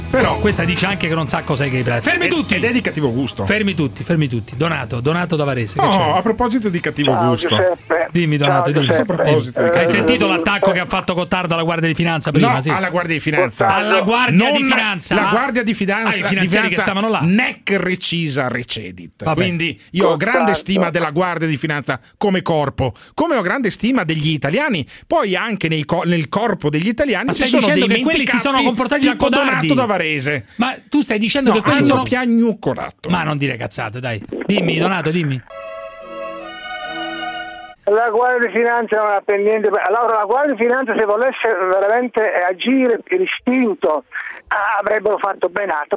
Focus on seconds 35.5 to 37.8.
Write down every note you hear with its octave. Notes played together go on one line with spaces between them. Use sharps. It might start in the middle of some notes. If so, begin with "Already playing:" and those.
Already playing: C#5 E5
F#3 A#3 E4 C#5 E5
D#5 F#5
D#3 A#3 E4